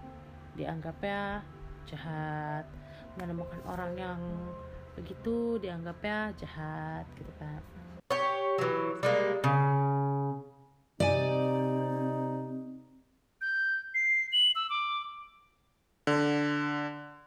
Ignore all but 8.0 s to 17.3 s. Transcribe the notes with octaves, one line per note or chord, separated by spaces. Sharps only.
G4 C#5
E3 F#3
G3 G#3 A#3
C#3
C3 C4 D#4 D5 G#5
G6
C7
F#7
E6
D6
D3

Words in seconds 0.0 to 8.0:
dianggapnya jahat. Menemukan orang yang begitu dianggapnya jahat gitu kan.